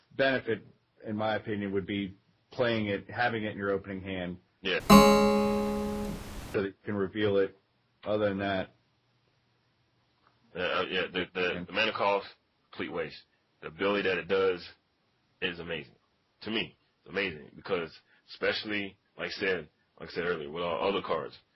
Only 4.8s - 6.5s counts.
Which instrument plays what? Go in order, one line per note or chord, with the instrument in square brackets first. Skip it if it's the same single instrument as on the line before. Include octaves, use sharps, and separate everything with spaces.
[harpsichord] G#3 C#4